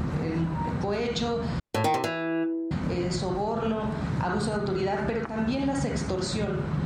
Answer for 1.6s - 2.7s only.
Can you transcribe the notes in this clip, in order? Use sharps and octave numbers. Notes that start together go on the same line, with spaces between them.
A2
D#3
C3
E3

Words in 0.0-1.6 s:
el cohecho,